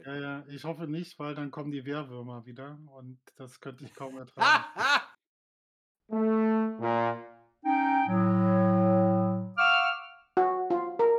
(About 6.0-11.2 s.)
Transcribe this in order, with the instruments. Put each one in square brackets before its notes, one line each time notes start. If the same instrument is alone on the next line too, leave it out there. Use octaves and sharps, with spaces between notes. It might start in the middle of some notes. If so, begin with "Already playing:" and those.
[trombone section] A3
A#2
[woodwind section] C#4 D#4 G5
A2 F#3
F5 F#5 C#6 D6 E6 F6
[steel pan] F#4
F4
A#4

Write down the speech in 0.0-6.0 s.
Ja, ja, ich hoffe nicht, weil dann kommen die Wehrwürmer wieder und das könnte ich kaum ertragen.